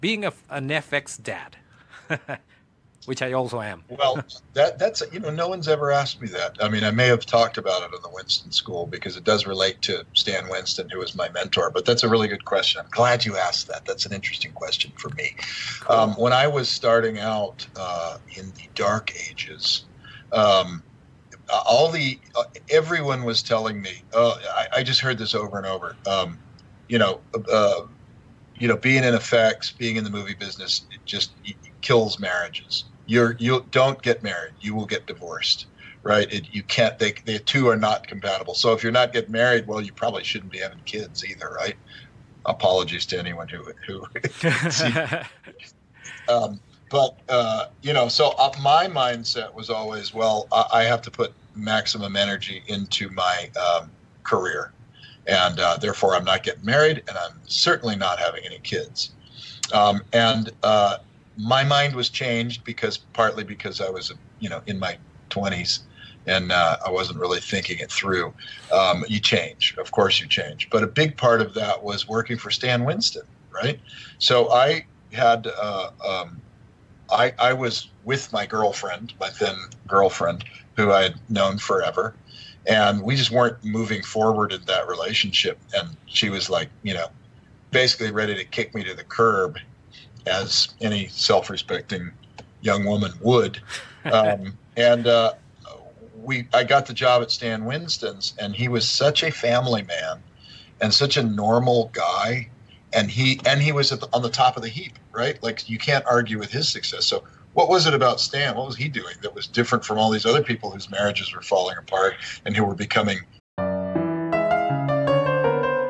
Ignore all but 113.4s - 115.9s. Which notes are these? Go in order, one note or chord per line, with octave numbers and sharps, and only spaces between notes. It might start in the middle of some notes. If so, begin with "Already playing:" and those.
F#2 D5
E3
G#3 E5
F5
C#3
D5
D3 C#5
C5
B3 A#4
C5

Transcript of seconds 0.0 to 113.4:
Being a, an FX dad. Which I also am. Well, that that's you know no one's ever asked me that. I mean, I may have talked about it in the Winston School because it does relate to Stan Winston, who was my mentor. But that's a really good question. I'm glad you asked that. That's an interesting question for me. Um, when I was starting out uh, in the dark ages, um, all the uh, everyone was telling me. Uh, I, I just heard this over and over. Um, you know, uh, you know, being in effects, being in the movie business, it just it kills marriages. You're you don't get married. You will get divorced, right? It, you can't. They the two are not compatible. So if you're not getting married, well, you probably shouldn't be having kids either, right? Apologies to anyone who who. um, but uh, you know, so uh, my mindset was always, well, I, I have to put maximum energy into my um, career, and uh, therefore I'm not getting married, and I'm certainly not having any kids. Um, and uh, my mind was changed because partly because I was, you know, in my 20s and uh, I wasn't really thinking it through. Um, you change, of course, you change. But a big part of that was working for Stan Winston, right? So I had, uh, um, I, I was with my girlfriend, my then girlfriend, who I had known forever. And we just weren't moving forward in that relationship. And she was like, you know, basically ready to kick me to the curb, as any self-respecting young woman would. Um, and uh, we, I got the job at Stan Winston's, and he was such a family man, and such a normal guy, and he and he was the, on the top of the heap, right? Like you can't argue with his success. So. What was it about Stan? What was he doing that was different from all these other people whose marriages were falling apart and who were becoming